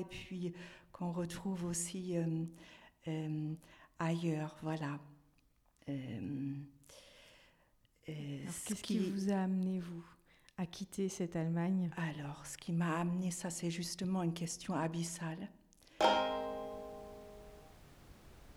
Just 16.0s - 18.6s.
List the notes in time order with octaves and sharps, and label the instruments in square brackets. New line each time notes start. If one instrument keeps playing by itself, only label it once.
[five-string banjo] G#3 C4 A#4